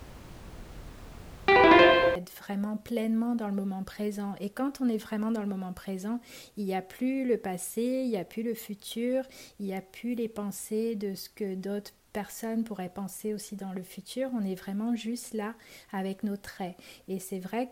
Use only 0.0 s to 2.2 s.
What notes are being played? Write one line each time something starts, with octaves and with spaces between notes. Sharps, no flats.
G4
B4
E4
F4
C5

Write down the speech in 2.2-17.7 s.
être vraiment pleinement dans le moment présent. Et quand on est vraiment dans le moment présent, il n'y a plus le passé, il n'y a plus le futur, il n'y a plus les pensées de ce que d'autres personne pourrait penser aussi dans le futur. On est vraiment juste là avec nos traits. Et c'est vrai